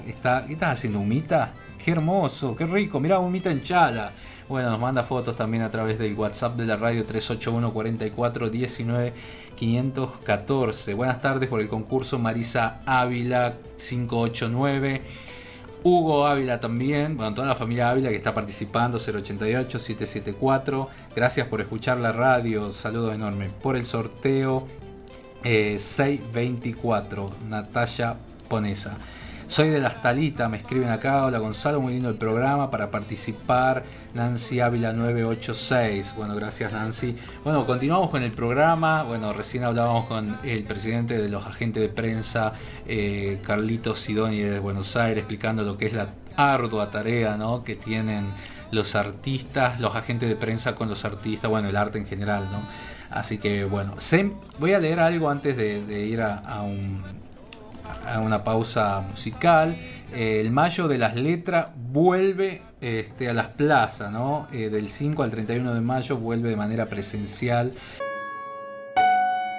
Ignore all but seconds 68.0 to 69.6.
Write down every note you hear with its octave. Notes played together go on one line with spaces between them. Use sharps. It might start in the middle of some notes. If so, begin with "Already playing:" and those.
Already playing: C#5
F#5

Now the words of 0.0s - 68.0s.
Está, ¿Qué estás haciendo? ¿Humita? Qué hermoso, qué rico. Mira, humita en chala. Bueno, nos manda fotos también a través del WhatsApp de la radio 381 44 19 514. Buenas tardes por el concurso Marisa Ávila 589. Hugo Ávila también, bueno, toda la familia Ávila que está participando, 088 774. Gracias por escuchar la radio, saludo enorme por el sorteo 624, eh, Natalia Ponesa. Soy de las Talita, me escriben acá. Hola Gonzalo, muy lindo el programa para participar. Nancy Ávila 986. Bueno, gracias Nancy. Bueno, continuamos con el programa. Bueno, recién hablábamos con el presidente de los agentes de prensa, eh, Carlitos Sidoni de Buenos Aires, explicando lo que es la ardua tarea ¿no? que tienen los artistas, los agentes de prensa con los artistas, bueno, el arte en general, ¿no? Así que bueno, voy a leer algo antes de, ir a, una pausa musical. El Mayo de las Letras vuelve este, a las plazas, ¿no? Eh, del 5 al 31 de mayo vuelve de manera presencial